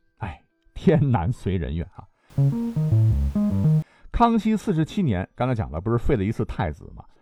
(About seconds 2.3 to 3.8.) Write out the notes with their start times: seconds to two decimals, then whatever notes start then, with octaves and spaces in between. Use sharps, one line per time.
2.38 C#3
2.52 A#3
2.76 D#3
2.92 A2
3.10 C#2
3.35 G#3
3.51 G2
3.64 D#3